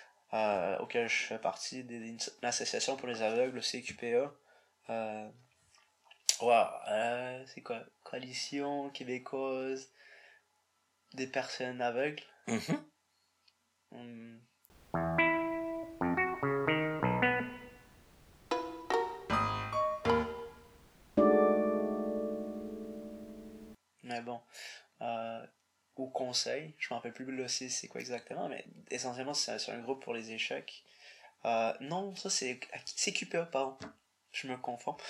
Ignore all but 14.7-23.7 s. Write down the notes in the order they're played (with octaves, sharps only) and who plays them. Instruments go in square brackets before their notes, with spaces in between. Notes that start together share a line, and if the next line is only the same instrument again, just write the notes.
[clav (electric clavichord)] E2
E4
F2
F#4
C#3
D#3
B1
B3
[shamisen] E4 F4 B4
F#4 G4 A#4
[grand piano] G#1 D#6
[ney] D#5 [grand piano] C#6
[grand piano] D#2 [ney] A#4 [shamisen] F5 B5
[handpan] G#3 A3 D4 D#4 F#4 D5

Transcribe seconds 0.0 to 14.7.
euh, auquel je fais partie, des- l'association pour les aveugles, le CQPA. Euh, wow, euh, c'est quoi? Coalition québécoise des personnes aveugles? Mhm. Hum,